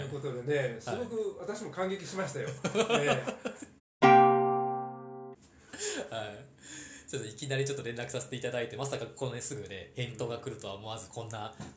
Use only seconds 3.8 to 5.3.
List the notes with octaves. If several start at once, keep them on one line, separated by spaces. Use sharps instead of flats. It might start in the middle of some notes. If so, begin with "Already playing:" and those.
C3 A#3 G4 G5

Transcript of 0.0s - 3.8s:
いうことでね、すごく私も感激しましたよ。え